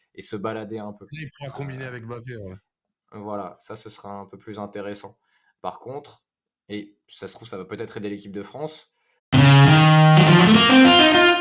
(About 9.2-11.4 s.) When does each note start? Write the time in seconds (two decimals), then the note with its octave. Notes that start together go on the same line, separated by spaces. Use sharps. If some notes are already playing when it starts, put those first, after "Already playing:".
9.34 C3
9.38 C#3
9.67 D#3
10.17 F#3
10.26 F3
10.39 F#3
10.47 A3
10.55 A#3
10.69 C4
10.85 F4
10.99 D#4
11.14 F4